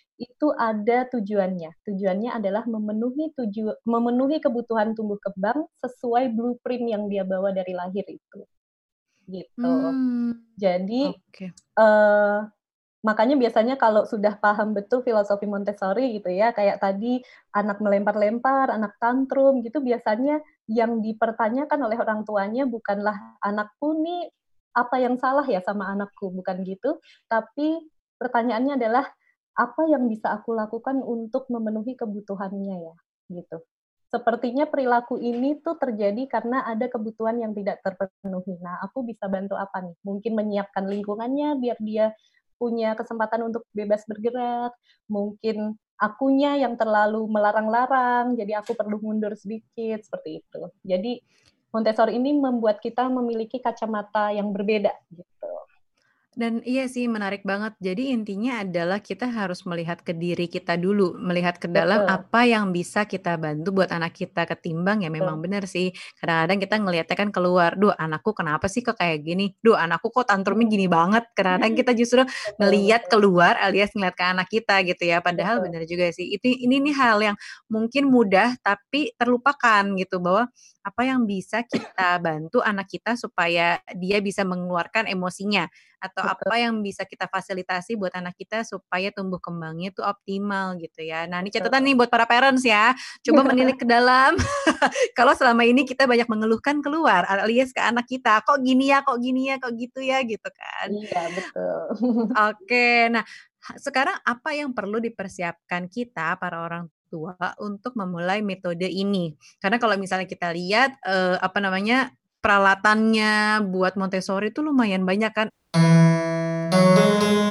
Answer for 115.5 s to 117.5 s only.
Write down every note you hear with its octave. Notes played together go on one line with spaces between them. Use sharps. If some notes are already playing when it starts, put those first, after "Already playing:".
E3
F#3
G#3
G#3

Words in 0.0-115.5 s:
itu ada tujuannya. Tujuannya adalah memenuhi tuju memenuhi kebutuhan tumbuh kembang sesuai blueprint yang dia bawa dari lahir itu. Gitu. Hmm. Jadi okay. uh, eh, makanya biasanya kalau sudah paham betul filosofi Montessori gitu ya, kayak tadi anak melempar-lempar, anak tantrum gitu biasanya yang dipertanyakan oleh orang tuanya bukanlah anakku nih apa yang salah ya sama anakku, bukan gitu, tapi pertanyaannya adalah apa yang bisa aku lakukan untuk memenuhi kebutuhannya ya, gitu. Sepertinya perilaku ini tuh terjadi karena ada kebutuhan yang tidak terpenuhi. Nah, aku bisa bantu apa nih? Mungkin menyiapkan lingkungannya biar dia punya kesempatan untuk bebas bergerak, mungkin akunya yang terlalu melarang-larang, jadi aku perlu mundur sedikit seperti itu. Jadi Montessori ini membuat kita memiliki kacamata yang berbeda gitu. Dan iya sih menarik banget. Jadi intinya adalah kita harus melihat ke diri kita dulu, melihat ke dalam Betul. apa yang bisa kita bantu buat anak kita ketimbang ya memang benar sih. Kadang-kadang kita ngelihatnya kan keluar, "Duh, anakku kenapa sih kok kayak gini? Duh, anakku kok tantrumnya gini banget." Kadang-kadang kita justru ngelihat keluar alias ngelihat ke anak kita gitu ya. Padahal benar juga sih. Itu ini nih hal yang mungkin mudah tapi terlupakan gitu bahwa apa yang bisa kita bantu anak kita supaya dia bisa mengeluarkan emosinya atau Betul. apa yang bisa kita fasilitasi buat anak kita supaya tumbuh kembangnya itu optimal gitu ya. Nah, ini catatan nih buat para parents ya. Coba menilik ke dalam. Kalau selama ini kita banyak mengeluhkan keluar alias ke anak kita, kok gini ya, kok gini ya, kok gitu ya gitu kan. Iya, betul. Oke, nah sekarang apa yang perlu dipersiapkan kita para orang tua untuk memulai metode ini. Karena kalau misalnya kita lihat uh, apa namanya peralatannya buat Montessori itu lumayan banyak kan